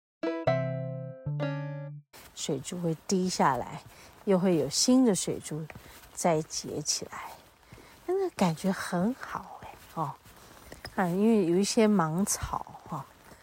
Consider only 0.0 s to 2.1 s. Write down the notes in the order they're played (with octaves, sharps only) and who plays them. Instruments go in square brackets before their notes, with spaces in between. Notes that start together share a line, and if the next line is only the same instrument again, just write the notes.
[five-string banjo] E4 B4
[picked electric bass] C3 E3 [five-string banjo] C4 E5 F#5
[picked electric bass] D3
[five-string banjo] C#4 D4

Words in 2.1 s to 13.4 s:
水珠会滴下来，又会有新的水珠再结起来，那个感觉很好哎哦啊，因为有一些芒草哈、哦，